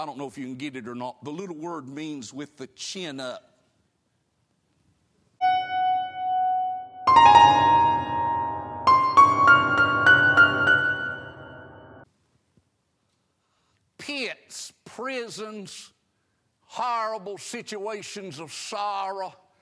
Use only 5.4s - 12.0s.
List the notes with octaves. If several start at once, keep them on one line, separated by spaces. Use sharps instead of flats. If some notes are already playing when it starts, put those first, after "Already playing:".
Already playing: F#5
C6
A#5
G#5
A#5
C6
C#6
F6
F6
F#6
F6
F#6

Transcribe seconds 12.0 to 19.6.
Pits, prisons, horrible situations of sorrow